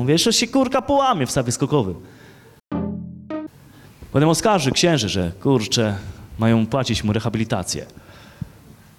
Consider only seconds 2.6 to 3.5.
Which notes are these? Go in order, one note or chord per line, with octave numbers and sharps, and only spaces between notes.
F2 C3 F3 G#3 D4
D#4